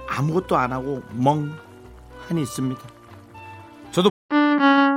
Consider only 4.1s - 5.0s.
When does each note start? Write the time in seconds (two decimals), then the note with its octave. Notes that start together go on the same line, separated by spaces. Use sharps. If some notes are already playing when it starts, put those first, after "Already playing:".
4.32 D4
4.60 C#4